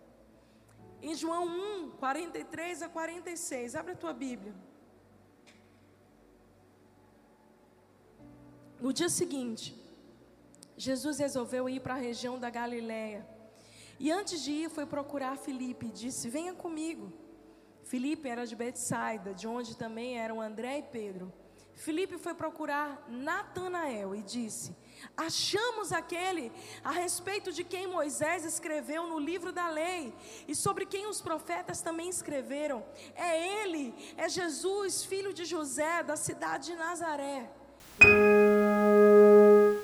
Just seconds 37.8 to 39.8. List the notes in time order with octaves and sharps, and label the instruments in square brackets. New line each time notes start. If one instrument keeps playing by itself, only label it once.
[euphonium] G#3 [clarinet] G#4 [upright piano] D#7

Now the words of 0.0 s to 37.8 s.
em João 1, 43 a 46, abre a tua Bíblia. No dia seguinte, Jesus resolveu ir para a região da Galiléia. E antes de ir, foi procurar Filipe e disse: Venha comigo. Filipe era de Betsaida, de onde também eram André e Pedro. Filipe foi procurar Natanael e disse: Achamos aquele a respeito de quem Moisés escreveu no livro da lei e sobre quem os profetas também escreveram. É ele, é Jesus, filho de José, da cidade de Nazaré.